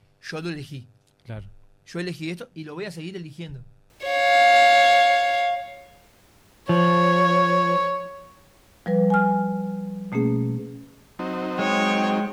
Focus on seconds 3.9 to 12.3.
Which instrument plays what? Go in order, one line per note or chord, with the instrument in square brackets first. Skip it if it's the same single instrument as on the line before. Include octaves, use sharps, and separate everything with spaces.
[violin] C#5 F5
[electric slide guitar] F3 [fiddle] C#5
[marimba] F3 G3 B4
G#5 F6
B2 A3 A#3 C#4 G#4
[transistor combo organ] F#3 C4 D#4
[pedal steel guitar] G#3 [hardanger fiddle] C#5 [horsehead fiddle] G5